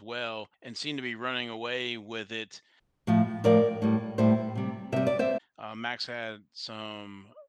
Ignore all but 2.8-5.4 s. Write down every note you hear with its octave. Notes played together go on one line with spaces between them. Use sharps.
A2 F3
A2 F3 A#4 D5
A2 G3
A2 G3 C5 E5
C3 G3
C3 G3 E5
D5
C5 E5